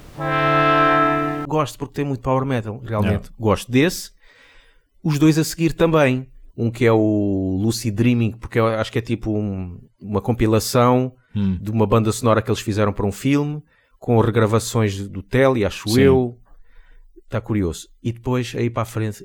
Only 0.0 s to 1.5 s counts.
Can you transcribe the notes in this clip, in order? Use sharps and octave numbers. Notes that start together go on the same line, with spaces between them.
D3 C4 E4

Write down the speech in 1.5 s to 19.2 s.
gosto porque tem muito power metal, realmente. Gosto desse. Os dois a seguir também. um que é o Lucid Dreaming, porque eu acho que é tipo um- uma compilação Hum. de uma banda sonora que eles fizeram para um filme, com regravações do Telly, acho Sim. eu. Está curioso. E depois, aí para a frente,